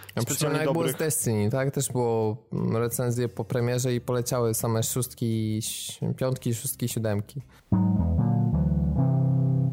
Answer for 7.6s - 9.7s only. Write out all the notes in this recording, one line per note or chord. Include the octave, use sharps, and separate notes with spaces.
G#2 F#3 G#3
E2 G#3
A#2 D3 F#3
D2 E3 F#3
G2 C3 E3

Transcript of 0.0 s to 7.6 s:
no, specjalnie jak dobrych... było z Destiny, tak? Też było recenzje po premierze i poleciały same szóstki, piątki, szóstki, siódemki.